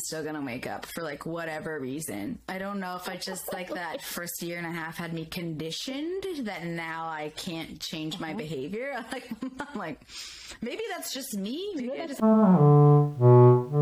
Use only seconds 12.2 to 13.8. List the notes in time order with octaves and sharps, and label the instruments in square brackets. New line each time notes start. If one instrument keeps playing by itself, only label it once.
[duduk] A3
A3
F#3
D3
B2
D3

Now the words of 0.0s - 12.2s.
still going to wake up for like whatever reason. I don't know if I just like that first year and a half had me conditioned that now I can't change my uh-huh. behavior. Like, I'm like, maybe that's just me. Maybe I just